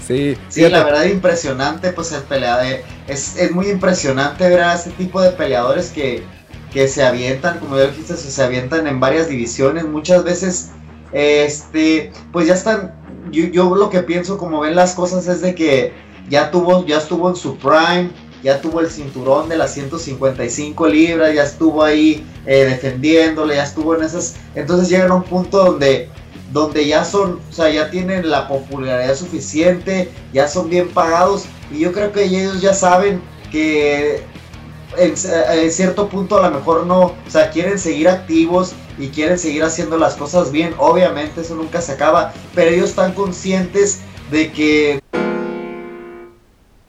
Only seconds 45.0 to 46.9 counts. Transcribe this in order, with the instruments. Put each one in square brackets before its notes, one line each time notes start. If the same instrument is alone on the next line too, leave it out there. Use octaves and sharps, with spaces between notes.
[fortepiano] F3 G#3 A#3 B3 F4